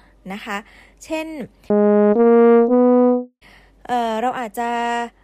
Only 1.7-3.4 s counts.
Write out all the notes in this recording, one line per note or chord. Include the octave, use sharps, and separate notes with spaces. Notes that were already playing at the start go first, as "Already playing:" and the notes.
Already playing: G#3
A#3
B3